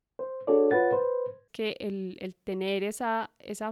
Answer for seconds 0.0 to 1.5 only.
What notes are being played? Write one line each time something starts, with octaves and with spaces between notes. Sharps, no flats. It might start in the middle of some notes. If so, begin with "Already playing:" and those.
C5
D4 F#4 G#4 A4 C#5 D5
F4 B4 C#5 F#5 A6
B4 C5